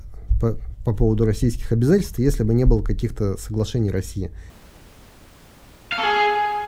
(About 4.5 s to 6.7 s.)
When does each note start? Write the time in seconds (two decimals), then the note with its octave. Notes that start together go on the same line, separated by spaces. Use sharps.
5.92 F5
5.98 A4
6.03 G#4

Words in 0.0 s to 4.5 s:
по, по поводу российских обязательств, если бы не было каких-то соглашений России.